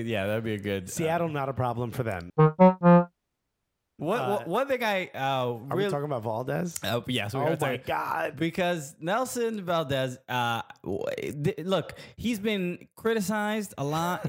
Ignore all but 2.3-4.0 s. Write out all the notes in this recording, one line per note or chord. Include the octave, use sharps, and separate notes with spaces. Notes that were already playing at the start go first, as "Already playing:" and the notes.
D#3
F#3
F3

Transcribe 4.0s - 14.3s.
What, Uh, what one thing I uh, are we talking about Valdez? uh, yes, we oh my talking- god! because Nelson Valdez, uh, th- look, he's been criticized a lot.